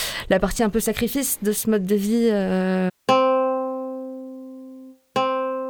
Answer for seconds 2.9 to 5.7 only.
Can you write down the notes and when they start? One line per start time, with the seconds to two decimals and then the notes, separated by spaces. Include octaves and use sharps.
3.09 C4
5.16 C4